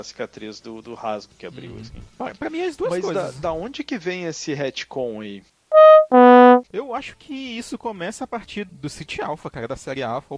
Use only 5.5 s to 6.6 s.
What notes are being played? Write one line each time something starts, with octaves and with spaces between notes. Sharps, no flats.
D#5
B3